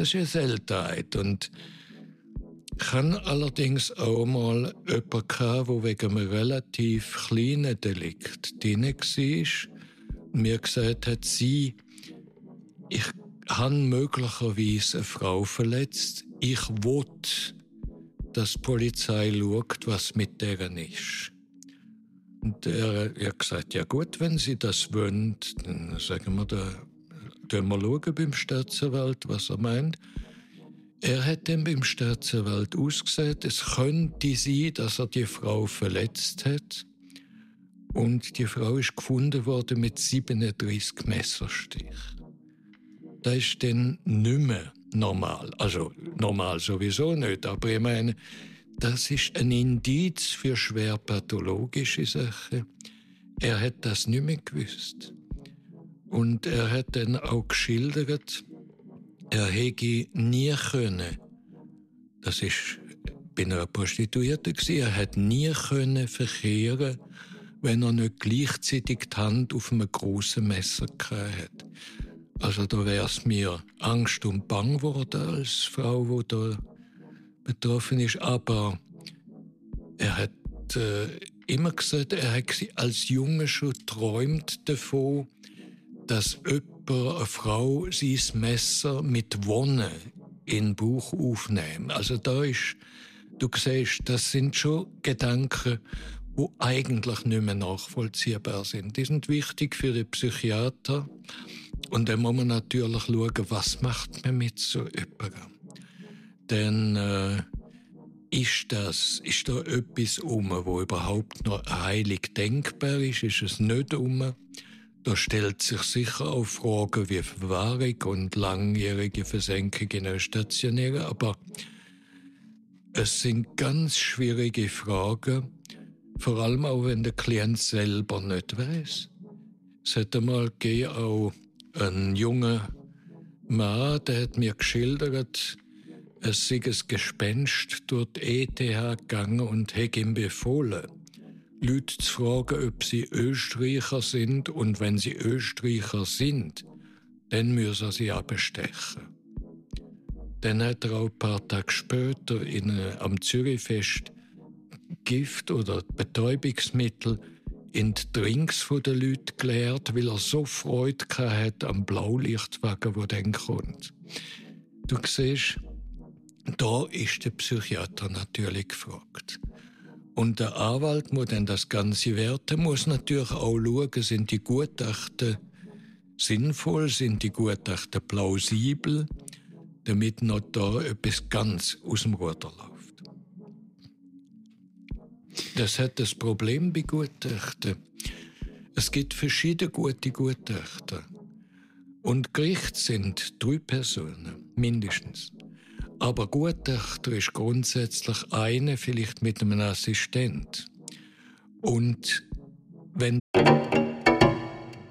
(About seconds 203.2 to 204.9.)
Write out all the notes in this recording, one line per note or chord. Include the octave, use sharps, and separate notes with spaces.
F#2 A#2 D3
D#2 A#2 C4 A#4 B4 D5
D#2 C#4
B3 E4 A4 D5 F#5
E4 F4 C#5 D5 G#5 B5